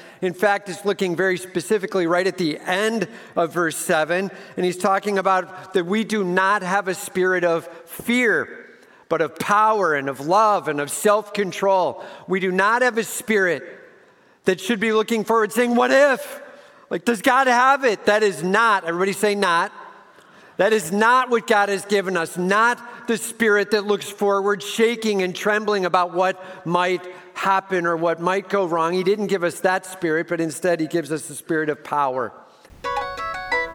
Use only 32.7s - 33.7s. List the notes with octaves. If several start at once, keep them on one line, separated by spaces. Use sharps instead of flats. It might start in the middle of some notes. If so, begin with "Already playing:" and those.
B4 C#5 B5
G#5
F#5
C#5 E5
F#5
E4 B4 B5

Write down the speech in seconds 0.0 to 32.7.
In fact, it's looking very specifically right at the end of verse 7. And he's talking about that we do not have a spirit of fear, but of power and of love and of self control. We do not have a spirit that should be looking forward, saying, What if? Like, does God have it? That is not, everybody say not. That is not what God has given us, not the spirit that looks forward, shaking and trembling about what might happen or what might go wrong. He didn't give us that spirit, but instead, He gives us the spirit of power,